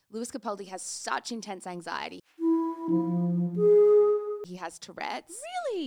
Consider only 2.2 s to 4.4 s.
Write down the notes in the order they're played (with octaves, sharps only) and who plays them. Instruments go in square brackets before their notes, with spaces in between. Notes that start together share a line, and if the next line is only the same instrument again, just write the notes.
[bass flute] E4
F3
G#4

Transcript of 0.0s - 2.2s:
Lewis Capaldi has such intense anxiety.